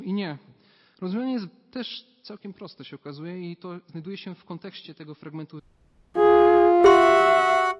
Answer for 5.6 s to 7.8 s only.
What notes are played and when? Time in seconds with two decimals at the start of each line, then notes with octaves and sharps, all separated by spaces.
6.17 F4 G#4
6.84 F#4 G4 E5 F#5 C6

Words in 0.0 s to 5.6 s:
I nie. Rozwiązanie jest też całkiem proste, się okazuje, i to znajduje się w kontekście tego fragmentu